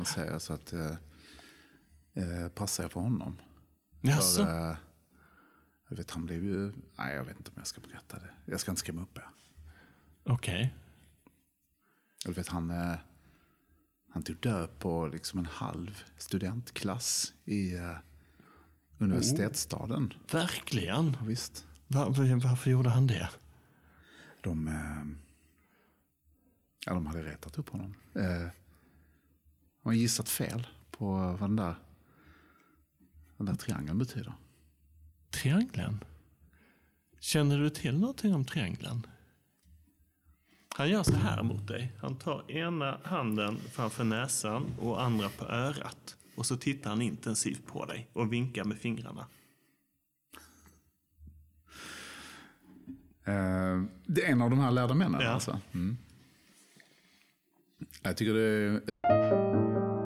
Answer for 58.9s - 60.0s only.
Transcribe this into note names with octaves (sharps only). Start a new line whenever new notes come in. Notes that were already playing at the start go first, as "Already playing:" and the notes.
F5
A2 D#5
G3
A2
G3